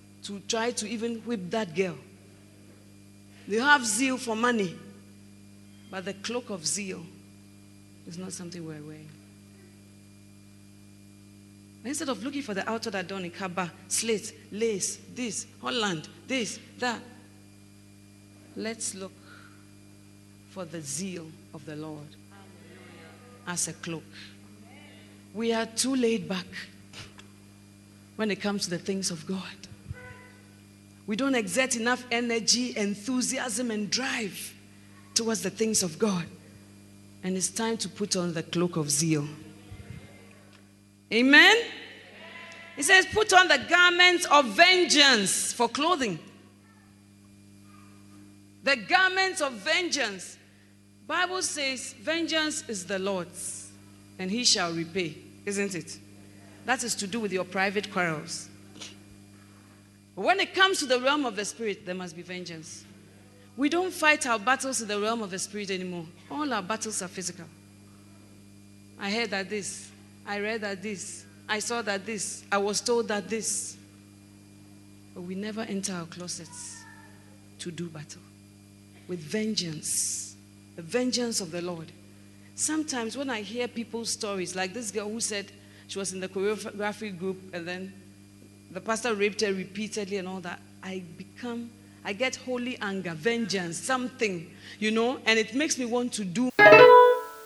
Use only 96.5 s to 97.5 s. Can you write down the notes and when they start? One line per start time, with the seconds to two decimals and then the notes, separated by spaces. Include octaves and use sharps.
96.59 G#4
96.65 D#5
96.72 A4
96.79 B4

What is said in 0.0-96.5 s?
to try to even whip that girl. You have zeal for money. But the cloak of zeal is not something we're wearing. Instead of looking for the outer adorning, kaba, slate, lace, this, Holland, this, that, let's look for the zeal of the Lord as a cloak. We are too laid back when it comes to the things of God. We don't exert enough energy, enthusiasm, and drive towards the things of God. And it's time to put on the cloak of zeal. Amen? It says, put on the garments of vengeance for clothing. The garments of vengeance. Bible says, vengeance is the Lord's, and he shall repay, isn't it? That is to do with your private quarrels. When it comes to the realm of the spirit, there must be vengeance. We don't fight our battles in the realm of the spirit anymore. All our battles are physical. I heard that this, I read that this, I saw that this, I was told that this. But we never enter our closets to do battle with vengeance, the vengeance of the Lord. Sometimes when I hear people's stories, like this girl who said she was in the choreography group and then the pastor raped her repeatedly and all that, I become, I get holy anger, vengeance, something, you know, and it makes me want to do